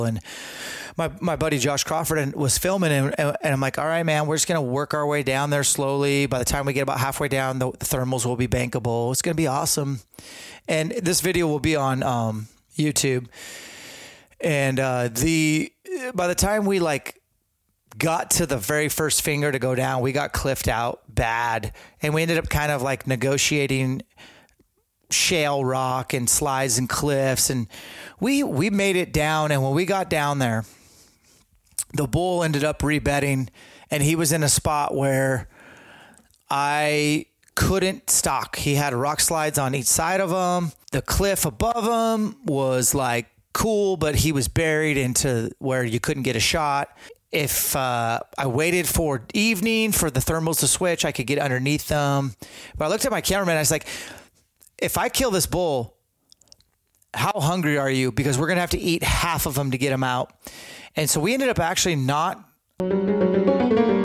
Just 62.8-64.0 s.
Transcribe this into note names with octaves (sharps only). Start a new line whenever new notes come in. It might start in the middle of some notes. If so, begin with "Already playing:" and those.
Already playing: F#3
G3
G#3
F#3
G3
C#4
B3
A3
A#3
G3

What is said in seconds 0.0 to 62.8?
And my, my buddy Josh Crawford was filming and, and I'm like, all right, man, we're just going to work our way down there slowly. By the time we get about halfway down, the, the thermals will be bankable. It's going to be awesome. And this video will be on um, YouTube. And uh, the by the time we like got to the very first finger to go down, we got cliffed out bad, and we ended up kind of like negotiating shale rock and slides and cliffs and we we made it down and when we got down there the bull ended up rebedding and he was in a spot where I couldn't stalk. He had rock slides on each side of him. The cliff above him was like cool, but he was buried into where you couldn't get a shot. If uh, I waited for evening for the thermals to switch, I could get underneath them. But I looked at my cameraman. I was like, if I kill this bull, how hungry are you? Because we're going to have to eat half of them to get him out. And so we ended up actually not